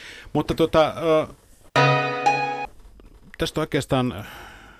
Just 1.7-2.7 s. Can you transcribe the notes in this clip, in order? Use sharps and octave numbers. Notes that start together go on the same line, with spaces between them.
C#3 B3 D#5
G#5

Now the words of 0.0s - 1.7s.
Mutta tota,